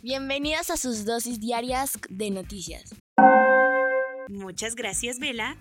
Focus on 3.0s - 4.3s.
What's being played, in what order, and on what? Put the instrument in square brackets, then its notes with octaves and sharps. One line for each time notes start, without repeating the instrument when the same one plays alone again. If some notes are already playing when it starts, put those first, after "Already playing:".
[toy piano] C#4 [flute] C5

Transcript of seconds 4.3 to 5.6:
Muchas gracias, Vela.